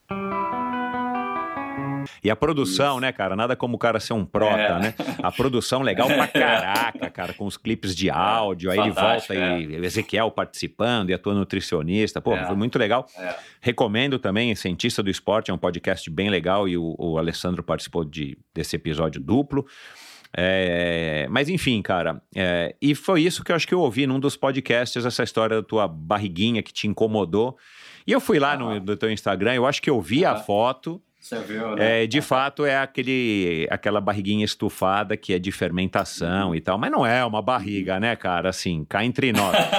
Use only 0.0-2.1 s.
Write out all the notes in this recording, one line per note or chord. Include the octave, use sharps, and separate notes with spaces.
G3
E4
B3
B4
B3
G4
E4
C#4
C#3